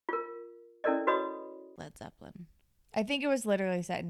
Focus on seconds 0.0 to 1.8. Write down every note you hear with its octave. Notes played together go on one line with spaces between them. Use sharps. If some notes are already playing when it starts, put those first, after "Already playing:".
F4 A#4
C#4 E4 A4 A#4 D5 D#5
F#4 B4 C#5 D#5 B5 D#6